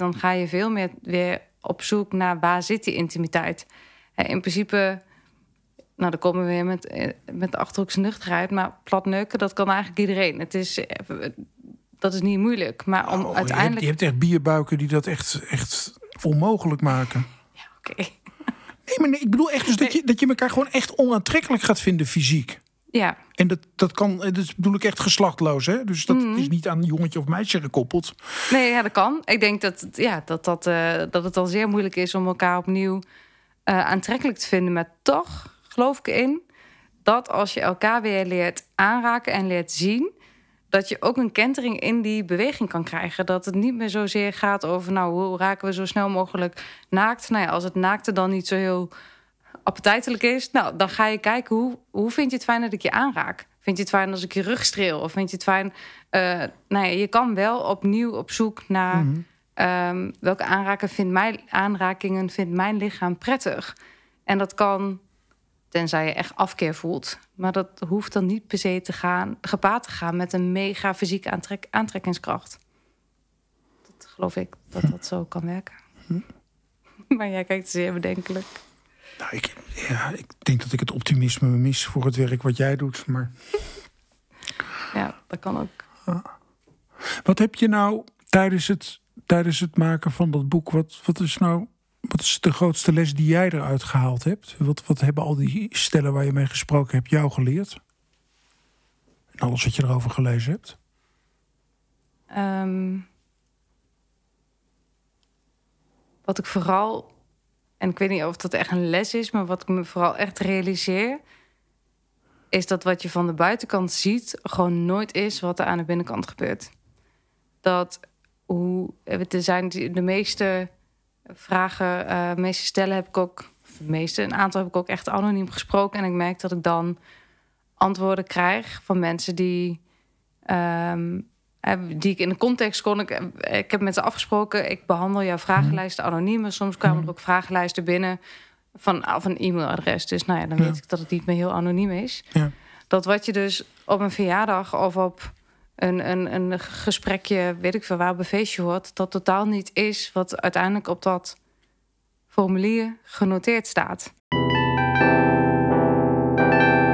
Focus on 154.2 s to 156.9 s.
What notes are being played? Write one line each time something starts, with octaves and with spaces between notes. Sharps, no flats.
E2 C3 E3 B5
B5
A5
G5
G5
E2 C3 E3 A5
E2 C3 E3
E2 C3 E3 G5
A5
G5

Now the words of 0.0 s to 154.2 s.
Dan ga je veel meer weer op zoek naar waar zit die intimiteit. In principe, nou dan komen we weer met, met de Achterhoekse nuchterheid. Maar platneuken, dat kan eigenlijk iedereen. Het is, dat is niet moeilijk. Maar om oh, uiteindelijk... Je hebt, je hebt echt bierbuiken die dat echt, echt onmogelijk maken. Ja, oké. Okay. Nee, maar nee, ik bedoel echt dus dat je, dat je elkaar gewoon echt onaantrekkelijk gaat vinden fysiek. Ja. En dat, dat kan, dat bedoel ik echt geslachtloos, hè? Dus dat Mhm. is niet aan jongetje of meisje gekoppeld. Nee, ja, dat kan. Ik denk dat, ja, dat, dat, uh, dat het al zeer moeilijk is om elkaar opnieuw uh, aantrekkelijk te vinden. Maar toch geloof ik in dat als je elkaar weer leert aanraken en leert zien, dat je ook een kentering in die beweging kan krijgen. Dat het niet meer zozeer gaat over, nou, hoe raken we zo snel mogelijk naakt? Nou ja, als het naakte dan niet zo heel appetijtelijk is, nou, dan ga je kijken, hoe, hoe vind je het fijn dat ik je aanraak? Vind je het fijn als ik je rug streel? Of vind je het fijn... Uh, nou ja, je kan wel opnieuw op zoek naar... Mm -hmm. um, welke aanraken vindt mijn, aanrakingen vindt mijn lichaam prettig? En dat kan, tenzij je echt afkeer voelt... maar dat hoeft dan niet per se te gaan, gepaard te gaan... met een mega fysieke aantrek, aantrekkingskracht. Dat geloof ik, dat dat zo kan werken. Hm. maar jij kijkt zeer bedenkelijk. Nou, ik, ja, ik denk dat ik het optimisme mis voor het werk wat jij doet. Maar... Ja, dat kan ook. Wat heb je nou tijdens het, tijdens het maken van dat boek? Wat, wat is nou wat is de grootste les die jij eruit gehaald hebt? Wat, wat hebben al die stellen waar je mee gesproken hebt jou geleerd? En alles wat je erover gelezen hebt? Ehm, wat ik vooral, en ik weet niet of dat echt een les is, maar wat ik me vooral echt realiseer, is dat wat je van de buitenkant ziet, gewoon nooit is wat er aan de binnenkant gebeurt. Dat hoe er zijn de meeste vragen, uh, meeste stellen heb ik ook, de meeste, een aantal heb ik ook echt anoniem gesproken. En ik merk dat ik dan antwoorden krijg van mensen die, um, die ik in de context kon. Ik, ik heb met ze afgesproken, ik behandel jouw vragenlijsten anoniem. Soms kwamen er mhm. ook vragenlijsten binnen van, een e-mailadres. Dus nou ja, dan weet ik dat het niet meer heel anoniem is. Ja. Dat wat je dus op een verjaardag of op een, een, een gesprekje, weet ik veel waar, op een feestje hoort, dat totaal niet is wat uiteindelijk op dat formulier genoteerd staat.